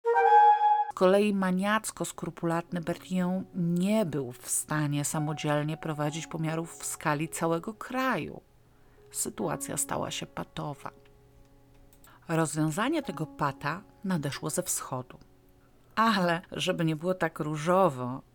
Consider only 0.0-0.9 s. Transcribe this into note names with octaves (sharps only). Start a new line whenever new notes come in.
A#4
G5
G#5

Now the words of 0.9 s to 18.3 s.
kolei maniacko-skrupulatny Bertillon nie był w stanie samodzielnie prowadzić pomiarów w skali całego kraju. Sytuacja stała się patowa. Rozwiązanie tego pata nadeszło ze wschodu. Ale, żeby nie było tak różowo,